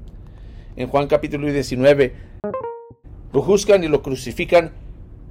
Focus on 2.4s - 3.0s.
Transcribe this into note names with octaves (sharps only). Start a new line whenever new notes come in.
G#3
C5
A#4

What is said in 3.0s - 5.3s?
lo juzgan y lo crucifican.